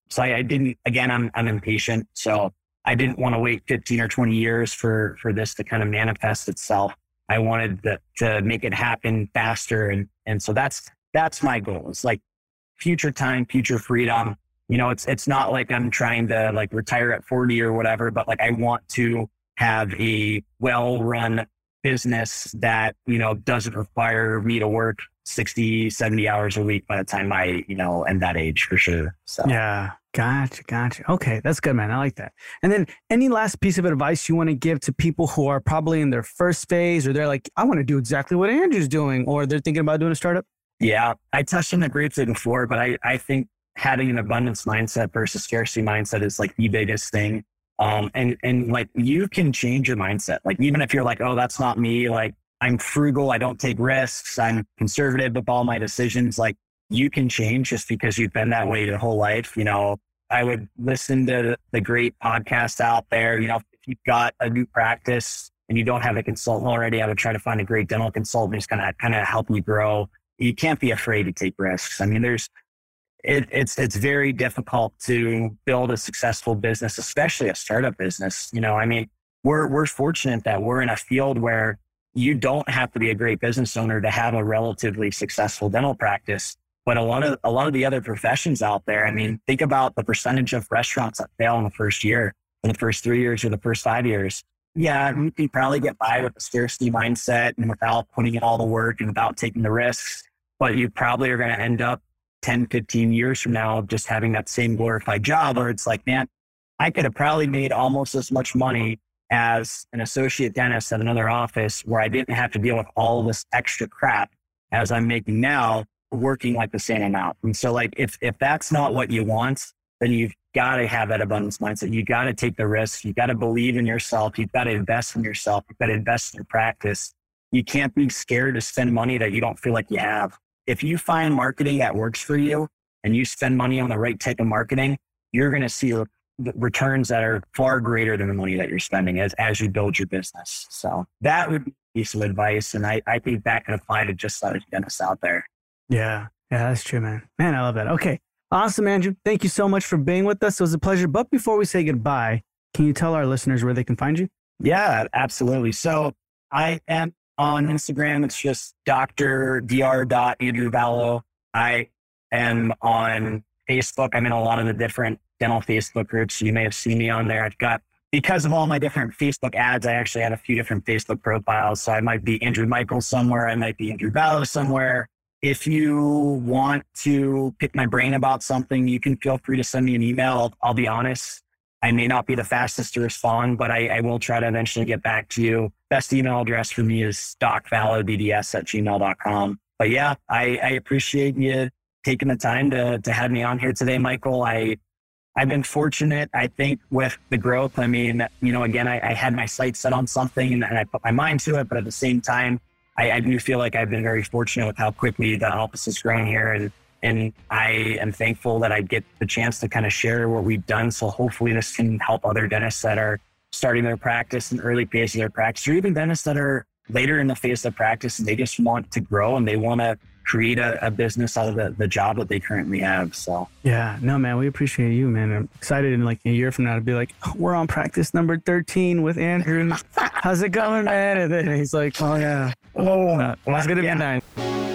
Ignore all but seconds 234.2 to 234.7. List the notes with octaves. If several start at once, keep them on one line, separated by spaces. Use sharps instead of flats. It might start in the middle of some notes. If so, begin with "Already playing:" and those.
A#2 G#3 C#4 F#4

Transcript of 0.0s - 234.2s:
So I, I didn't, again, I'm, I'm impatient. So I didn't want to wait 15 or 20 years for, for this to kind of manifest itself. I wanted to, to make it happen faster. And, and so that's, that's my goal. It's like future time, future freedom you know, it's it's not like I'm trying to like retire at 40 or whatever, but like I want to have a well-run business that, you know, doesn't require me to work 60, 70 hours a week by the time I, you know, end that age for sure. So Yeah. Gotcha. Gotcha. Okay. That's good, man. I like that. And then any last piece of advice you want to give to people who are probably in their first phase or they're like, I want to do exactly what Andrew's doing, or they're thinking about doing a startup? Yeah. I touched on it briefly before, but I, I think having an abundance mindset versus scarcity mindset is like the biggest thing. Um, and, and like you can change your mindset. Like, even if you're like, oh, that's not me, like I'm frugal, I don't take risks, I'm conservative with all my decisions, like you can change just because you've been that way your whole life. You know, I would listen to the great podcasts out there. You know, if you've got a new practice and you don't have a consultant already, I would try to find a great dental consultant who's going to kind of help you grow. You can't be afraid to take risks. I mean, there's, it, it's it's very difficult to build a successful business, especially a startup business. You know, I mean, we're we're fortunate that we're in a field where you don't have to be a great business owner to have a relatively successful dental practice. But a lot of a lot of the other professions out there, I mean, think about the percentage of restaurants that fail in the first year, in the first three years, or the first five years. Yeah, you can probably get by with a scarcity mindset and without putting in all the work and without taking the risks. But you probably are going to end up 10, 15 years from now just having that same glorified job where it's like, man, I could have probably made almost as much money as an associate dentist at another office where I didn't have to deal with all this extra crap as I'm making now, working like the same amount. And so like if if that's not what you want, then you've got to have that abundance mindset. You got to take the risk. You got to believe in yourself. You've got to invest in yourself. You've got to invest in your practice. You can't be scared to spend money that you don't feel like you have. If you find marketing that works for you and you spend money on the right type of marketing, you're going to see returns that are far greater than the money that you're spending as, as you build your business. So that would be some advice. And I, I think that can apply to just about dentists out there. Yeah. Yeah, that's true, man. Man, I love that. Okay. Awesome, Andrew. Thank you so much for being with us. It was a pleasure. But before we say goodbye, can you tell our listeners where they can find you? Yeah, absolutely. So I am on Instagram. It's just Dr. Dr. Andrew Vallo. I am on Facebook. I'm in a lot of the different dental Facebook groups. You may have seen me on there. I've got, because of all my different Facebook ads, I actually had a few different Facebook profiles. So I might be Andrew Michael somewhere. I might be Andrew Vallo somewhere. If you want to pick my brain about something, you can feel free to send me an email. I'll, I'll be honest. I may not be the fastest to respond, but I, I, will try to eventually get back to you. Best email address for me is docvallodds at gmail.com. But yeah, I, I appreciate you taking the time to, to have me on here today, Michael. I, I've been fortunate, I think, with the growth. I mean, you know, again, I, I had my sights set on something and, I put my mind to it, but at the same time, I, I do feel like I've been very fortunate with how quickly the office has grown here. And, and I am thankful that I get the chance to kind of share what we've done. So hopefully this can help other dentists that are starting their practice in early phase of their practice, or even dentists that are later in the phase of practice and they just want to grow and they want to create a, a, business out of the, the job that they currently have. So yeah, no, man, we appreciate you, man. I'm excited in like a year from now to be like, oh, we're on practice number 13 with Andrew. How's it going, man? And then he's like, oh yeah. Oh, uh, well, it's gonna yeah, be nine.